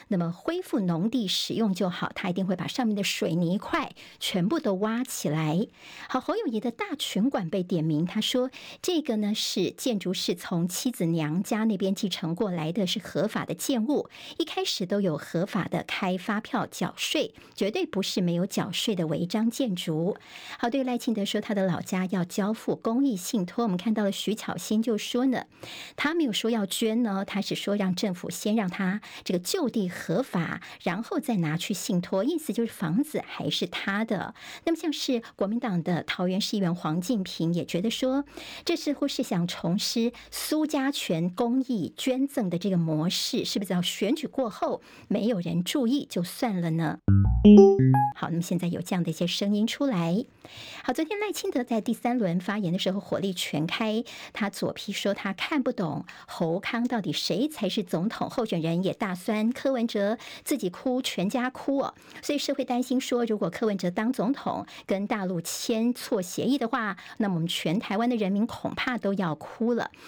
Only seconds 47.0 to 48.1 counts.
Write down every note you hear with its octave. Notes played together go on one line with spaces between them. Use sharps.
G2
A#1
G#3
G4
C3
G#5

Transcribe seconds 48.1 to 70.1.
好，那么现在有这样的一些声音出来。好，昨天赖清德在第三轮发言的时候火力全开，他左批说他看不懂侯康到底谁才是总统候选人，也大酸柯文哲自己哭，全家哭哦。所以社会担心说，如果柯文哲当总统跟大陆签错协议的话，那么我们全台湾的人民恐怕都要哭了。